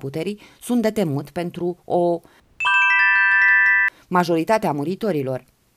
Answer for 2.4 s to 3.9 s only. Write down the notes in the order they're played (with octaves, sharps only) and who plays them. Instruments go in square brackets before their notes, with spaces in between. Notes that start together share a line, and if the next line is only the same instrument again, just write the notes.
[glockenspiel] E7
B5 D6 G6 G7
E7
D7
B6
A6
G6
A6
B6
A6
B6